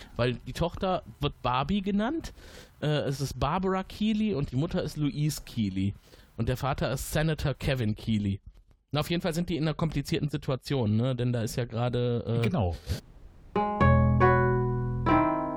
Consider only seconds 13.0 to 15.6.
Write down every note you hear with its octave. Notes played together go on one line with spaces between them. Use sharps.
G#3
E1 C#5
F#4 B4 C#5
D#3 C4 E4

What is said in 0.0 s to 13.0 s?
Weil die Tochter wird Barbie genannt. Äh, es ist Barbara Keeley und die Mutter ist Louise Keeley. Und der Vater ist Senator Kevin Keeley. Na, auf jeden Fall sind die in einer komplizierten Situation, ne? Denn da ist ja gerade äh, genau.